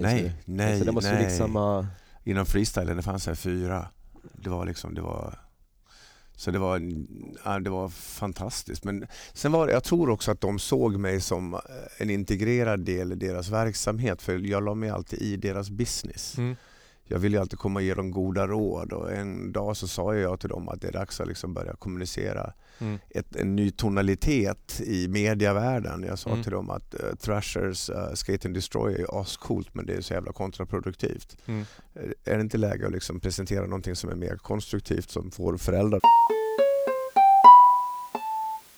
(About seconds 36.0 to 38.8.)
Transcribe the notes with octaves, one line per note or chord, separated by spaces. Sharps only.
A#5
A4
C#5
C5
G5
B5
A5